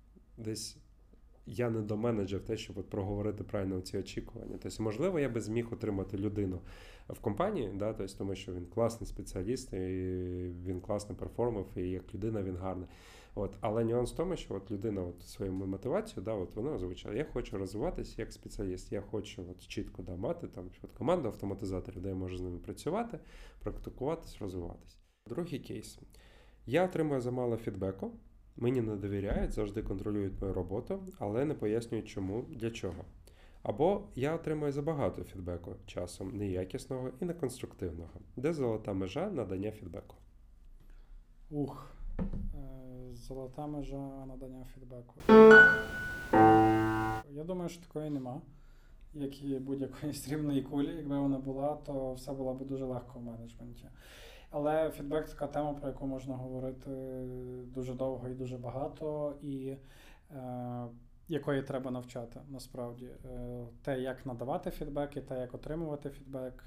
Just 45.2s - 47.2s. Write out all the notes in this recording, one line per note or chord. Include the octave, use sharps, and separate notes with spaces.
A3
F#6
A2